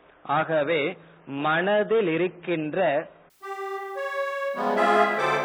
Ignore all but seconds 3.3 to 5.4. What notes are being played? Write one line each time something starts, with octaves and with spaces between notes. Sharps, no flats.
G4
C#5
C#3 F3 G3 G#3 B3
G#3 C4 F4 G#4 E5
D3 F#3 C4 A4 C5 D6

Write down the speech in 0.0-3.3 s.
ஆகவே மனதில் இருக்கின்ற